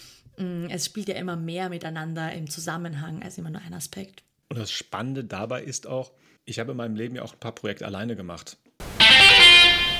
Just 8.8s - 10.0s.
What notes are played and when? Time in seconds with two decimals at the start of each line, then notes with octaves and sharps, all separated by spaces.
9.01 A3
9.11 C4
9.20 G4
9.30 B4
9.39 F4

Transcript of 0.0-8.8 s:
mm, es spielt ja immer mehr miteinander im Zusammenhang als immer nur ein Aspekt. Und das Spannende dabei ist auch, ich habe in meinem Leben ja auch ein paar Projekte alleine gemacht,